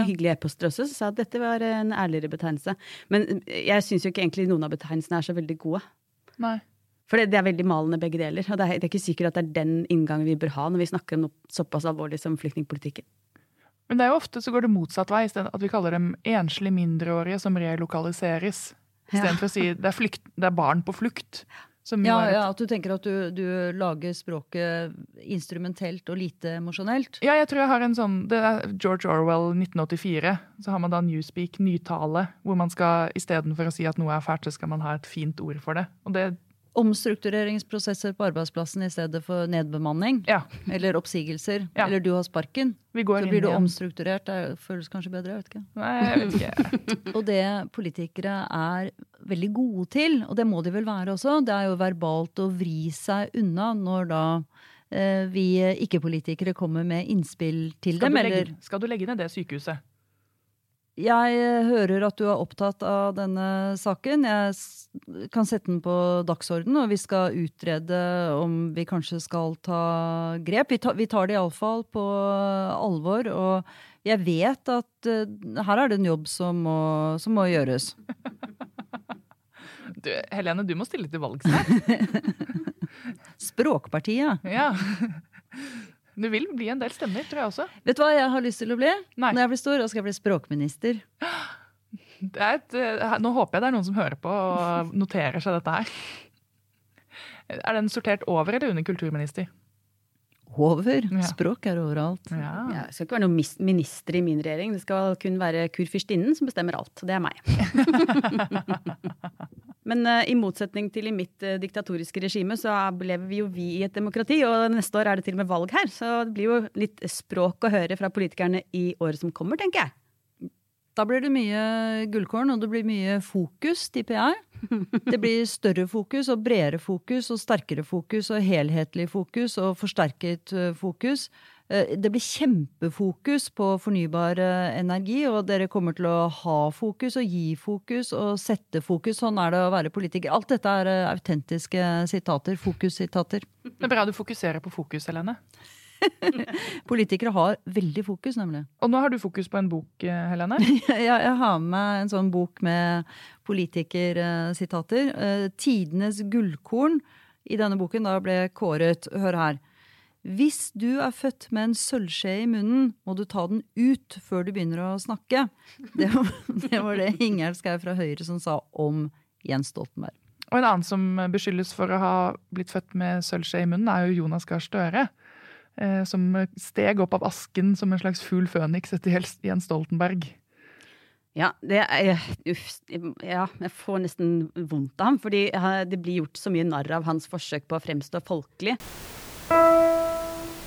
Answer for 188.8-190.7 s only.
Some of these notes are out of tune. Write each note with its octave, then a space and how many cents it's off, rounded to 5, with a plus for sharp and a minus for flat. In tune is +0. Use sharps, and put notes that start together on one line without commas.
E4 +0 E5 +0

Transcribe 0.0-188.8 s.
hyggelige e-poster også som sa at dette var en ærligere betegnelse. Men jeg syns jo ikke egentlig noen av betegnelsene er så veldig gode. Nei. For det, det, er veldig malende begge deler. Og det er, det er, ikke sikkert at det er den inngangen vi bør ha når vi snakker om noe såpass alvorlig som flyktningpolitikken. Men det er jo ofte så går det motsatt vei, at vi kaller dem enslige mindreårige som relokaliseres. Istedenfor ja. å si det er, flykt, det er barn på flukt. Ja, ja, At du tenker at du, du, lager språket instrumentelt og lite emosjonelt? Ja, jeg tror jeg har en sånn Det er George Orwell 1984. Så har man da Newspeak, nytale, hvor man skal istedenfor å si at noe er fælt, så skal man ha et fint ord for det. Og det Omstruktureringsprosesser på arbeidsplassen i stedet for nedbemanning. Ja. Eller oppsigelser. Ja. Eller du har sparken. Vi går så blir du omstrukturert. Det føles kanskje bedre, jeg vet ikke. Nei, jeg vet ikke. og det politikere er veldig gode til, og det må de vel være også, det er jo verbalt å vri seg unna når da eh, vi ikke-politikere kommer med innspill til skal dem. Legge, skal du legge ned det sykehuset? Jeg hører at du er opptatt av denne saken. Jeg kan sette den på dagsorden, og vi skal utrede om vi kanskje skal ta grep. Vi tar, vi tar det iallfall på alvor, og jeg vet at uh, her er det en jobb som må, som må gjøres. Du, Helene, du må stille til valg snart. Språkpartiet. Ja. Du vil bli en del stemmer, tror jeg også. Vet du hva jeg har lyst til å bli? Nei. Når jeg blir stor, da skal jeg bli språkminister. Et, eh, nå håper jeg det er noen som hører på og noterer seg dette her. Er den sortert over eller under kulturminister? Over. Ja. Språk er overalt. Ja. Ja, det skal ikke være noen minister i min regjering. Det skal kun være kurfyrstinnen som bestemmer alt. Det er meg. Men uh, i motsetning til i mitt uh, diktatoriske regime, så lever vi jo vi i et demokrati. Og neste år er det til og med valg her, så det blir jo litt språk å høre fra politikerne i året som kommer, tenker jeg. Da blir det mye gullkorn, og det blir mye fokus, tipper jeg. Det blir større fokus og bredere fokus og sterkere fokus og helhetlig fokus og forsterket eh, fokus. Eh, det blir kjempefokus på fornybar eh, energi, og dere kommer til å ha fokus og gi fokus og sette fokus. Sånn er det å være politiker. Alt dette er autentiske sitater. Fokussitater. Det er bra du fokuserer på fokus, Helene. Politikere har veldig fokus, nemlig. Og nå har du fokus på en bok, eh, Helene? ja, jeg har med meg en sånn bok med politikersitater. Eh, Tidenes gullkorn i denne boken da ble kåret. Hør her. Hvis du er født med en sølvskje i munnen, må du ta den ut før du begynner å snakke. Det var det, var det Ingjerd Schou fra Høyre som sa om Jens Stoltenberg. Og en annen som beskyldes for å ha blitt født med sølvskje i munnen, er jo Jonas Gahr Støre. Eh, som steg opp av asken som en slags fugl føniks etter Jens Stoltenberg. Ja, det er, uff, ja, jeg får nesten vondt av ham. Fordi det blir gjort så mye narr av hans forsøk på å fremstå folkelig.